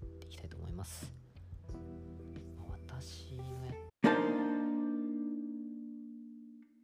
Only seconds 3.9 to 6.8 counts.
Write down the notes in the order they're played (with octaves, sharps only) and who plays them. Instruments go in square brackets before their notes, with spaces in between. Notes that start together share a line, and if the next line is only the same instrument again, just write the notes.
[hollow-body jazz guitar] A#3 D4 D#4 A#4 C5 A5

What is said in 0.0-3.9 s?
でいきたいと思います、まあ、私のやっ